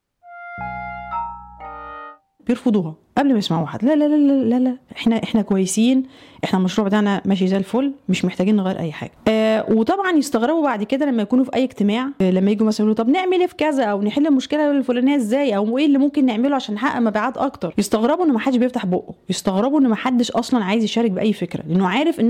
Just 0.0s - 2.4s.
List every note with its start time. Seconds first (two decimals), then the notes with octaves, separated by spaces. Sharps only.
0.24 F5
0.58 B1 G#5
1.11 A5 A#5 E6
1.60 D4 A#4 D#5 G5 A5